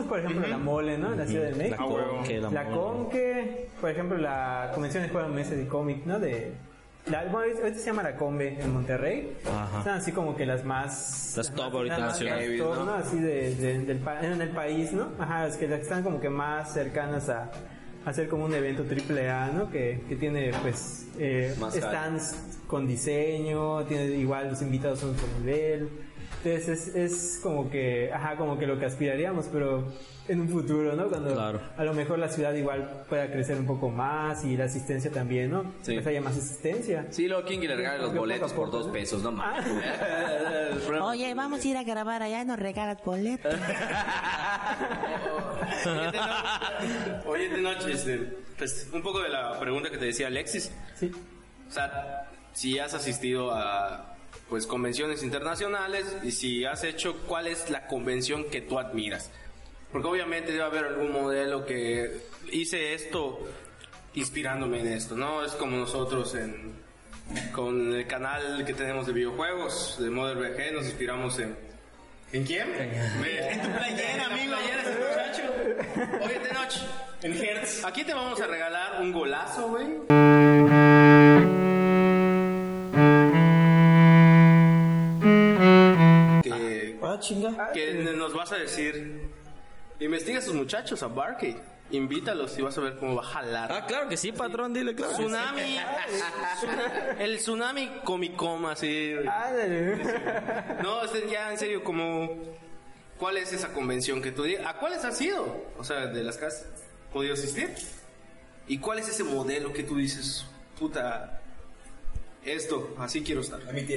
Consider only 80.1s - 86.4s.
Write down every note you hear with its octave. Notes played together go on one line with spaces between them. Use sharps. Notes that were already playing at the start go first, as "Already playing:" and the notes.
Already playing: D3
D3
F#3
D3
E3
G#3
F#3
E3